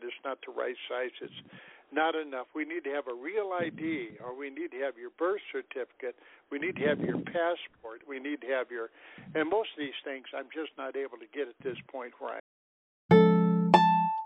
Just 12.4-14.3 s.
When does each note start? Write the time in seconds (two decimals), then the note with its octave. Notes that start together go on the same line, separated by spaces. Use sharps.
13.11 F3 G#3 C#4 A4
13.74 A5